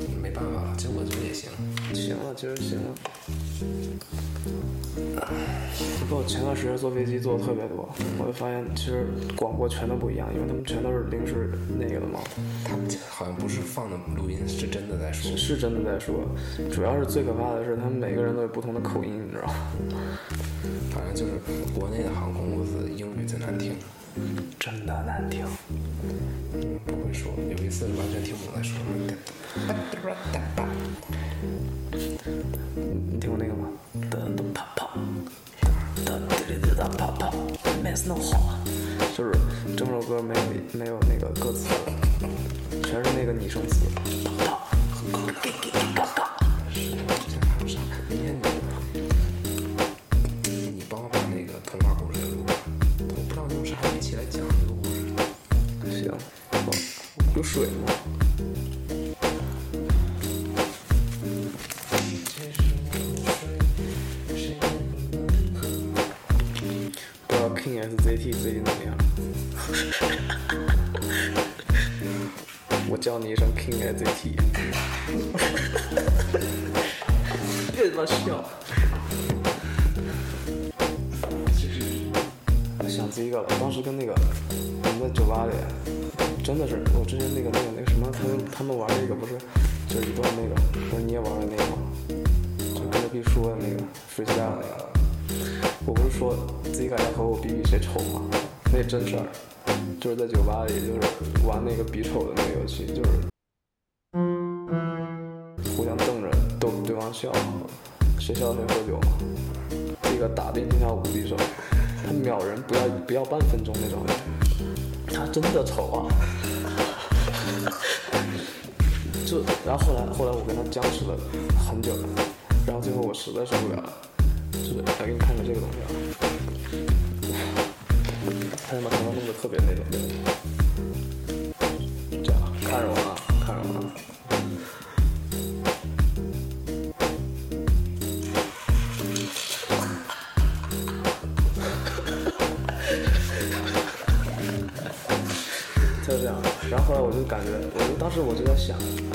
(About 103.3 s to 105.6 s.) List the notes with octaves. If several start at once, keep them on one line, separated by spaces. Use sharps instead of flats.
F3
E3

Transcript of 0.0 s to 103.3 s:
没办法了，其实我觉得也行，行了，其实行了。不过前段时间坐飞机坐的特别多，我就发现其实广播全都不一样，因为他们全都是临时那个的嘛。他们好像不是放的录音，是真的在说。是真的在说，主要是最可怕的是他们每个人都有不同的口音，你知道吗？反正就是国内的航空公司英语最难听，真的难听。不会说，有一次完全听不懂在说什么。你听过那个吗？噔噔啪啪，噔噔噔噔啪啪，没事弄好。就是整首歌没有没有那个歌词，全是那个拟声词。真的是我之前那个那个那个什么，他们他们玩那个不是，就是一段那个，不是你也玩的那个吗？就跟着 B 说的那个水枪那个，我不是说自己感觉和我比比谁丑吗？那真事儿，就是在酒吧里就是玩那个比丑的那个游戏，就是